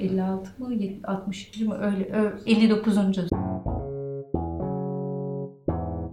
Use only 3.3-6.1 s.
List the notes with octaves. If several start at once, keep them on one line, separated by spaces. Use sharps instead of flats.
F#2 A2 C3
A1 E2
C#3
E2
C#3 F#3
E2 G#2 E3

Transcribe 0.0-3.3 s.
56 mı? Yet- 62 mi? Öyle, ö- 59.